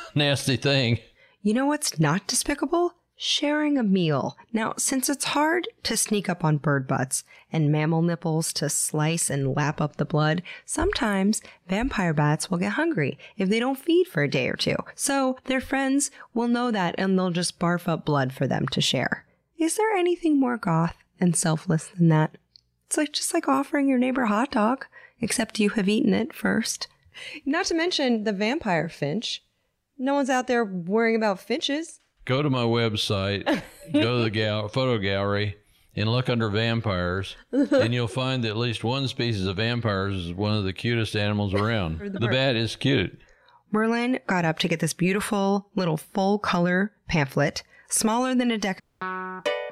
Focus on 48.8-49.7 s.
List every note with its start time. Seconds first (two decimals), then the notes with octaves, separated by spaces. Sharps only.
49.01 F#3
49.46 A4 B4 D5 D#5 F#5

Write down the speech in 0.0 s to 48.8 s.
nasty thing. You know what's not despicable? Sharing a meal. Now, since it's hard to sneak up on bird butts and mammal nipples to slice and lap up the blood, sometimes vampire bats will get hungry if they don't feed for a day or two. So their friends will know that and they'll just barf up blood for them to share. Is there anything more goth and selfless than that? It's like just like offering your neighbor a hot dog, except you have eaten it first. Not to mention the vampire finch. No one's out there worrying about finches go to my website, go to the gal- photo gallery, and look under vampires, and you'll find that at least one species of vampires is one of the cutest animals around. the bat is cute. Merlin got up to get this beautiful little full color pamphlet, smaller than a deck